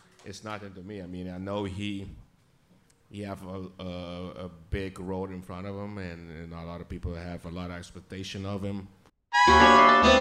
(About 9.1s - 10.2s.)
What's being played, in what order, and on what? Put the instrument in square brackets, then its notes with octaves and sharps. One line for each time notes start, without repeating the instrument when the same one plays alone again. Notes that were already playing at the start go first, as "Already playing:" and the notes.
[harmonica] G#5 B5
[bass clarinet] D#2 [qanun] F#4 G5
[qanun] D4 C#5
E5 C6
A5
[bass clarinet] A3 [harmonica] B3 [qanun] C4 A5